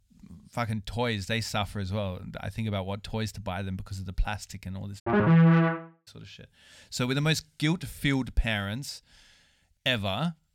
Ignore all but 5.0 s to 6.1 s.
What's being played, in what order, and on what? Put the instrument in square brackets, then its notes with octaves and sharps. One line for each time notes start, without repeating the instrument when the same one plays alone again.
[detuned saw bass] A#2
G#3
G#2
E3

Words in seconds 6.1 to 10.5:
sort of shit. So we're the most guilt-filled parents ever